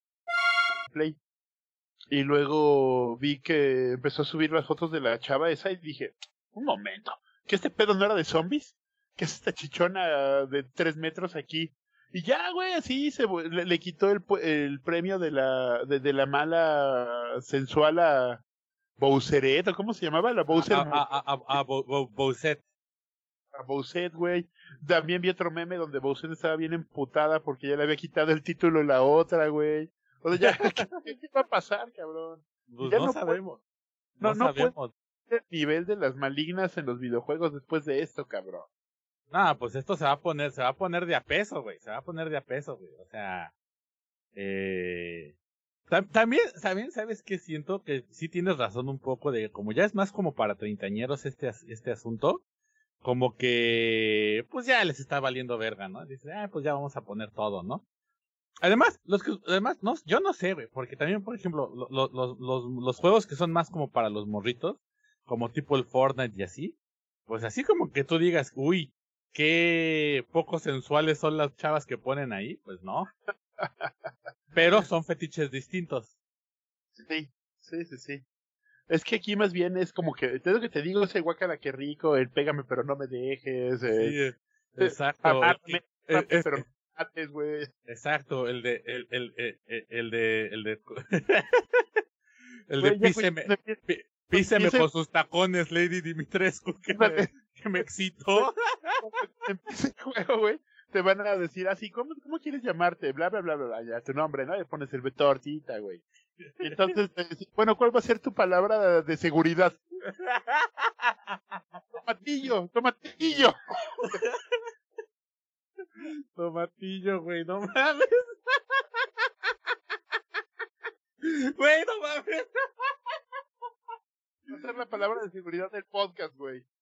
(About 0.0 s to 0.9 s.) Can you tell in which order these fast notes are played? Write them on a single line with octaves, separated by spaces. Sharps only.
F5 F6 C#6